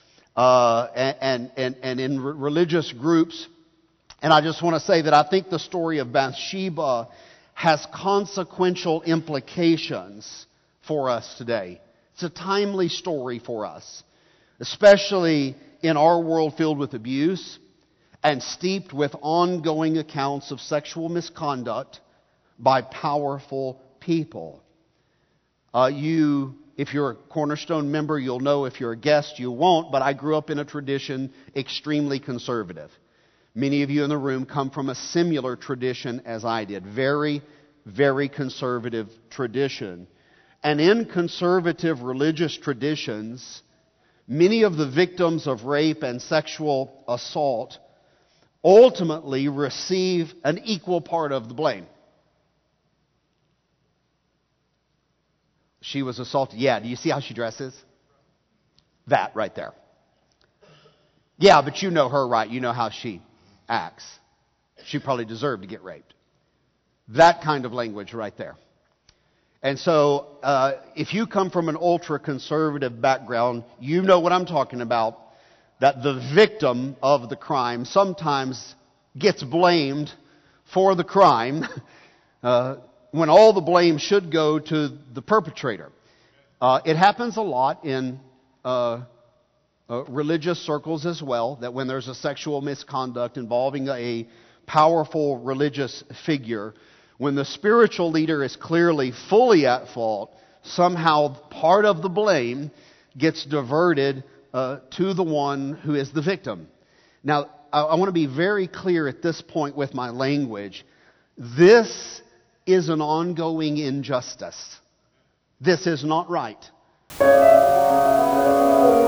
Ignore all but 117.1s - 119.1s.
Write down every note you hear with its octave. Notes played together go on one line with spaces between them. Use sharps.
C#3 C#5
C#3 D5
E5
C#3 D5
F#3 D5
F#3
C#3
F#3 E5
B3
C#3
C#5
C#3 D5
B3
E5
C#3
B4
A#3 A#4